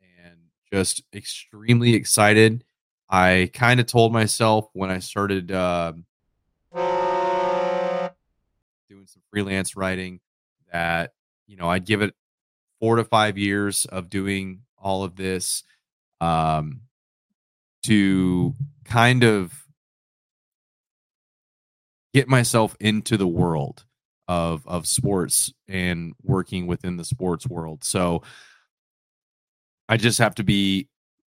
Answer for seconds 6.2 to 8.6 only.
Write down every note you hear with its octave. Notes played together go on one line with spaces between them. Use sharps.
F3 F#3